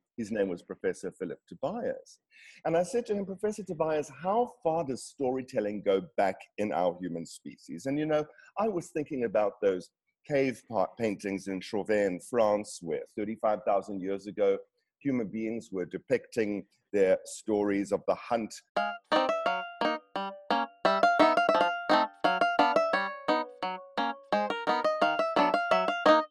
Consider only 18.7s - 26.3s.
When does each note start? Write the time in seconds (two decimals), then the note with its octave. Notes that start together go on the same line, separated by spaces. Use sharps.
18.76 G#3 F5
19.12 C4 D#4 D5
19.29 E5
19.46 F#3 F5
19.81 A#3 D#4
20.16 G3
20.50 A#3 C#4
20.85 G3 E5
21.03 F5
21.19 B3 D#4 E5
21.37 F5
21.49 E5
21.55 F3
21.61 F5
21.89 A3 C4 D#4
22.24 F#3 F5
22.41 F5
22.59 B3 D4 F5
22.76 E5
22.93 G3 C#5
23.28 B3 D#4
23.63 F#3
23.98 A#3 C#4
24.32 G#3 C5
24.50 A#4
24.67 B3 D#4 A#4
24.84 D#5
25.01 D#3 F5
25.19 E5
25.36 F#3 B3 D4 E5
25.54 F5
25.71 F#3 E5
25.88 F5
26.06 A#3 D#4 D#5